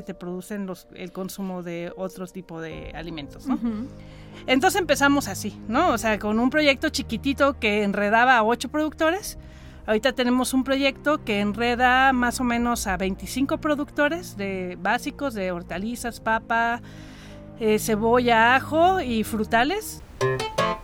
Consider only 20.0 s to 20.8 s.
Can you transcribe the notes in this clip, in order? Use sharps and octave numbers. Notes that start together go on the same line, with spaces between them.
C3
A4
F3 A3 C#5